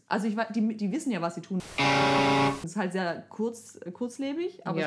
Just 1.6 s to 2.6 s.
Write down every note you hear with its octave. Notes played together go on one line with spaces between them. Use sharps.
C#3 G3